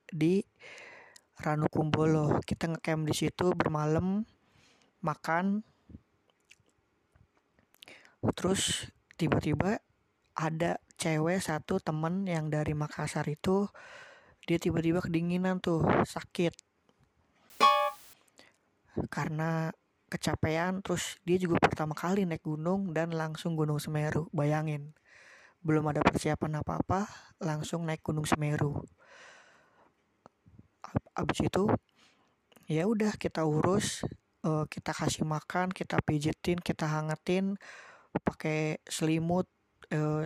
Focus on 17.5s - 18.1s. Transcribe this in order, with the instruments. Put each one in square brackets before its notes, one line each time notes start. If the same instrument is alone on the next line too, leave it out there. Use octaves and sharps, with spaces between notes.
[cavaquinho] D5 G#5 C#6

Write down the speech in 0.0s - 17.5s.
di Ranukumbolo. Kita ngecamp di situ bermalam makan. Terus tiba-tiba ada cewek satu temen yang dari Makassar itu dia tiba-tiba kedinginan tuh sakit.